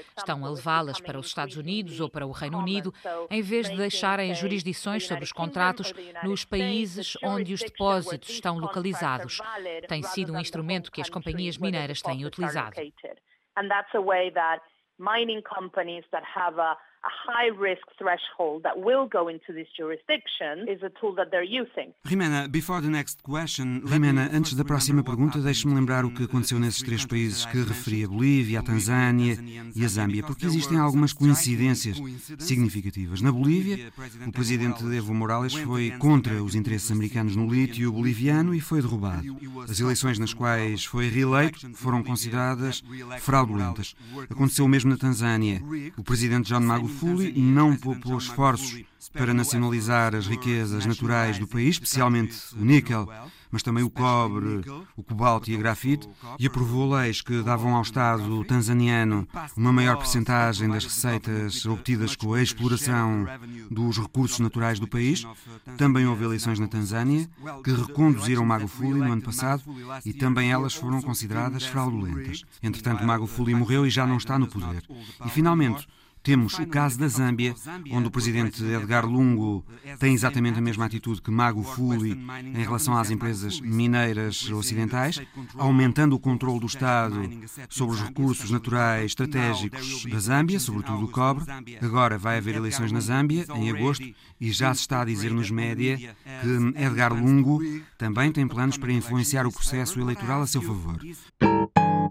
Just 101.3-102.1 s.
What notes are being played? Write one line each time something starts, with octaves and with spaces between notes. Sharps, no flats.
D2 G#2 G3 E4 A4 A#5
G2 D3 E3 G#5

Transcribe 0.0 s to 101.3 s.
Estão a levá-las para os Estados Unidos ou para o Reino Unido, em vez de deixarem as jurisdições sobre os contratos nos países onde os depósitos estão localizados. Tem sido um instrumento que as companhias mineiras têm utilizado. mining companies that have a a high risk threshold that will go into this jurisdiction is a tool that they're using. Rimena, before the next question, Rimena, antes da próxima pergunta, deixe-me lembrar o que aconteceu nesses três países que referi, a Bolívia, a Tanzânia e a Zâmbia, porque existem algumas coincidências significativas. Na Bolívia, o presidente Evo Morales foi contra os interesses americanos no lítio boliviano e foi derrubado. As eleições nas quais foi reeleito foram consideradas fraudulentas. Aconteceu o mesmo na Tanzânia. O presidente John Magufuli não poupou esforços para nacionalizar as riquezas naturais do país, especialmente o níquel, mas também o cobre, o cobalto e a grafite, e aprovou leis que davam ao Estado tanzaniano uma maior percentagem das receitas obtidas com a exploração dos recursos naturais do país. Também houve eleições na Tanzânia que reconduziram Magufuli no ano passado e também elas foram consideradas fraudulentas. Entretanto, Magufuli morreu e já não está no poder. E finalmente, temos o caso da Zâmbia, onde o presidente Edgar Lungu tem exatamente a mesma atitude que Mago Fuli em relação às empresas mineiras ocidentais, aumentando o controle do Estado sobre os recursos naturais estratégicos da Zâmbia, sobretudo o cobre. Agora vai haver eleições na Zâmbia, em agosto, e já se está a dizer nos média que Edgar Lungu também tem planos para influenciar o processo eleitoral a seu favor.